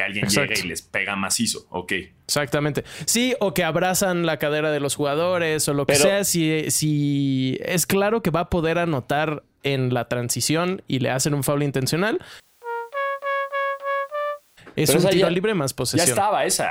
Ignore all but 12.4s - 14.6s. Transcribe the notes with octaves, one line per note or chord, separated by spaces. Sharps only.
A#4
C#5
C#5
C#5
C#5
D5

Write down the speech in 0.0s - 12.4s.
alguien llega y les pega macizo. Ok. Exactamente. Sí, o que abrazan la cadera de los jugadores o lo que sea. Si, si es claro que va a poder anotar en la transición y le hacen un foul intencional,